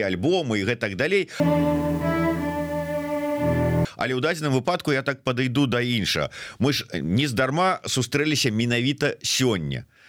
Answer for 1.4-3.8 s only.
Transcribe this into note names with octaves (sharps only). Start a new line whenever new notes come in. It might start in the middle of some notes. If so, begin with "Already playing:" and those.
Already playing: E2 D3 D4
E4
D4
E2 B2